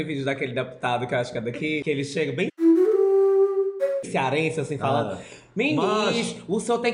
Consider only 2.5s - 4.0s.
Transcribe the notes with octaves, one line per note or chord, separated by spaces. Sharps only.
E4
F#4
A4
G4
C#5